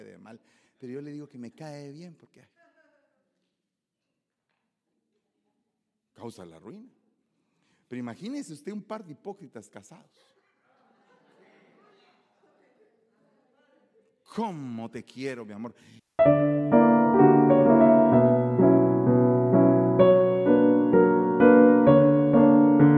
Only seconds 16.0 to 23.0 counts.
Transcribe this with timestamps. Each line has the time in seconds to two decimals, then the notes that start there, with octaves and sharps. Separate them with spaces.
16.19 E5
16.25 D3 D5
16.72 A#3 E4 D5
17.14 G4
17.19 D3 F#4
17.50 C#5
17.66 A#3 E4
17.80 E5
18.12 B2 E5
18.58 F#3 C#4 E4
19.06 B2
19.53 F#3 C#4 E4
19.99 F#3 C#5
20.46 A#3 D4 B4
20.93 F#3 A#4
21.40 A#3 D4 B4
21.87 D3 C#5
22.33 A#3 D4 C#5
22.79 D3